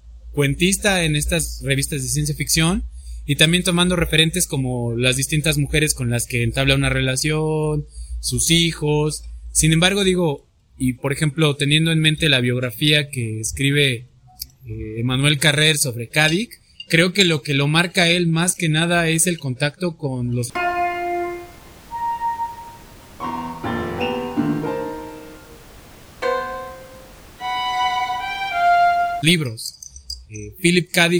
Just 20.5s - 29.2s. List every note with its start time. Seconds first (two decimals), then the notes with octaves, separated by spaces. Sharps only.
20.55 F4
21.92 A#5
23.20 E2 A#5 C6 C#6
23.63 F1 A#1 D#2 G5 C6 A6
23.98 E2 G4 B4 G5 E7 F7
24.36 A#2 D3 D#3 A3
24.62 D#4 A#4 C5 A5
26.22 B3 C5
27.40 F#5 B5
28.20 G5
28.53 F5